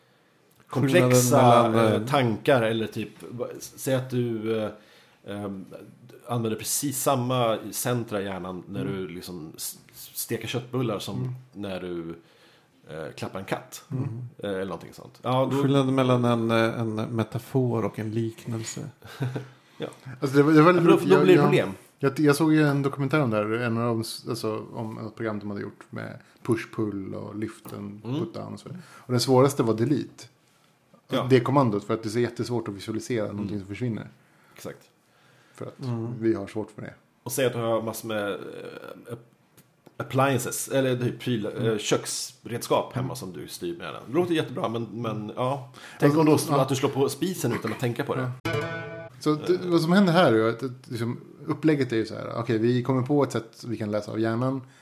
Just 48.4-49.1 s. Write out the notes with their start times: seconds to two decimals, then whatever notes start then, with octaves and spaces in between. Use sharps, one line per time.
48.45 E3
48.53 D3
48.61 E3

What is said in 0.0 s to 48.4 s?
komplexa mellan, eh, eh, tankar eller typ, säg att du eh, eh, använder precis samma centra i hjärnan när du liksom steker köttbullar som när du eh, klappar en katt. Eh, eller någonting sånt. Ja, då, Skillnaden mellan en, eh, en metafor och en liknelse. Alltså det, var- det var Ja, då, då Jag- blir det jag- problem. Jag, jag såg ju en dokumentär om det här. En av dem, alltså, om ett program de hade gjort med push-pull och lyften, Mm. put-down och så vidare. Och den svåraste var delete. Ja. Det kommandot för att det är jättesvårt att visualisera någonting som försvinner. Exakt. För att Mm. vi har svårt för det. Och säg att du har massor med eh, appliances, eller typ pryl, eh, köksredskap hemma som du styr med den. Det låter jättebra, men, men ja. Tänk om då Alltså, ja. att du slår på spisen utan att tänka på det.